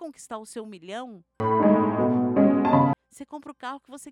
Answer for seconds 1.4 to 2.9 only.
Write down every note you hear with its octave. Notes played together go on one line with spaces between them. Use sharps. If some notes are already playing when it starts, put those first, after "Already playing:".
Already playing: A2 B5
G#3 D#4
B2
G#3 C#4
A5
C#3 B5